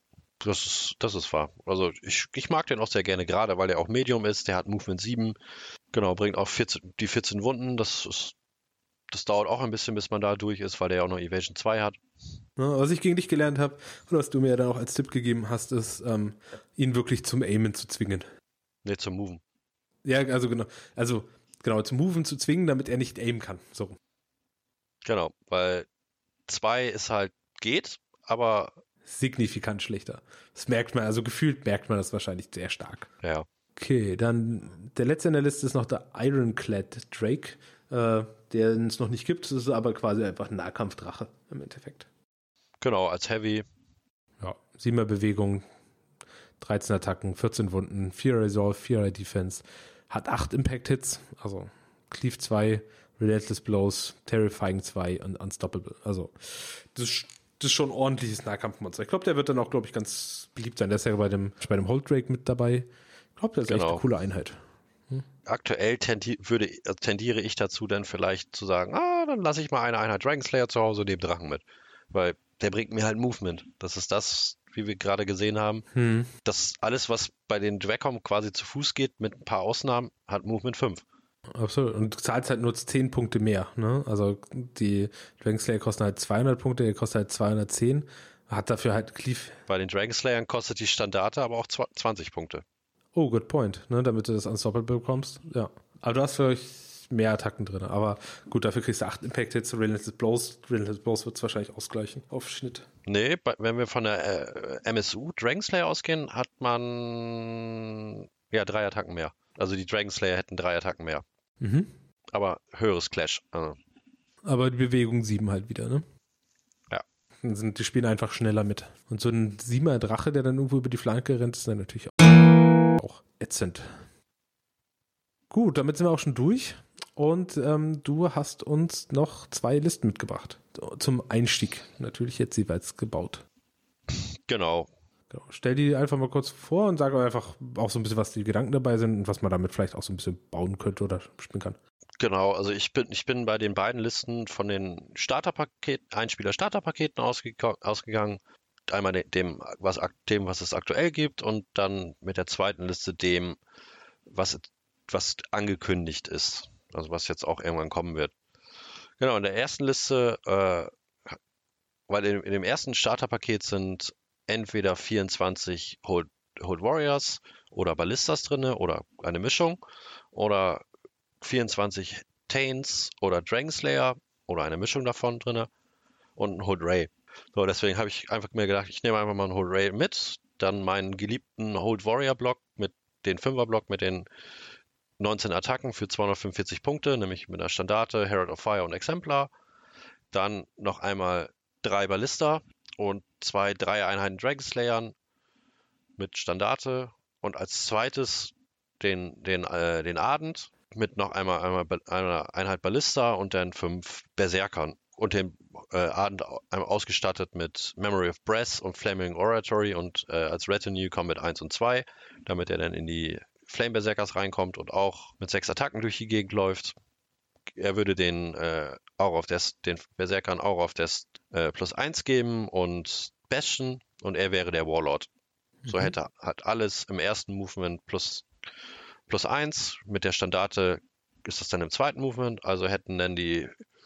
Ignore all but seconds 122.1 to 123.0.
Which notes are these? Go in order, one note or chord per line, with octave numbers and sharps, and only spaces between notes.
E3 A#3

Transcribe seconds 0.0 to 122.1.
das ist, das ist wahr. Also ich, ich mag den auch sehr gerne, gerade weil der auch Medium ist, der hat Movement 7, genau, bringt auch 14, die 14 Wunden, das ist das dauert auch ein bisschen, bis man da durch ist, weil der ja auch noch Evasion 2 hat. Ja, was ich gegen dich gelernt habe und was du mir dann auch als Tipp gegeben hast, ist, ähm, ihn wirklich zum Aimen zu zwingen. Ne, zum Moven. Ja, also genau. Also genau, zum Moven zu zwingen, damit er nicht aimen kann. So. Genau, weil 2 ist halt geht, aber signifikant schlechter. Das merkt man, also gefühlt merkt man das wahrscheinlich sehr stark. Ja. Okay, dann der letzte in der Liste ist noch der Ironclad Drake. Äh, den es noch nicht gibt. Das ist aber quasi einfach ein Nahkampfdrache im Endeffekt. Genau, als Heavy. Ja, siebenmal Bewegung, 13 Attacken, 14 Wunden, 4 Resolve, 4 Defense, hat 8 Impact-Hits, also Cleave 2, Relentless Blows, Terrifying 2 und Unstoppable. Also, das, das ist schon ein ordentliches Nahkampfmonster. Ich glaube, der wird dann auch, glaube ich, ganz beliebt sein. Der ist ja bei dem, bei dem Holdrake mit dabei. Ich glaube, der ist genau. echt eine coole Einheit aktuell tendi würde, äh, tendiere ich dazu, dann vielleicht zu sagen, ah, dann lasse ich mal eine Einheit Dragon Slayer zu Hause und nehme Drachen mit. Weil der bringt mir halt Movement. Das ist das, wie wir gerade gesehen haben. Hm. Das alles, was bei den Dracom quasi zu Fuß geht, mit ein paar Ausnahmen, hat Movement 5. Absolut. Und du zahlst halt nur 10 Punkte mehr. Ne? Also die Dragon Slayer kosten halt 200 Punkte, der kostet halt 210. Hat dafür halt Cleave. Bei den Dragon Slayern kostet die Standarte aber auch 20 Punkte. Oh, good point, ne, damit du das Unstoppable bekommst. Ja. Aber du hast vielleicht mehr Attacken drin. Aber gut, dafür kriegst du 8 Impact Hits, Relentless Blows. Relentless Blows wird es wahrscheinlich ausgleichen auf Schnitt. Nee, wenn wir von der äh, MSU Dragon Slayer ausgehen, hat man ja drei Attacken mehr. Also die Dragon Slayer hätten drei Attacken mehr. Mhm. Aber höheres Clash. Also. Aber die Bewegung 7 halt wieder, ne? Sind die Spieler einfach schneller mit. Und so ein Siemer Drache, der dann irgendwo über die Flanke rennt, ist dann natürlich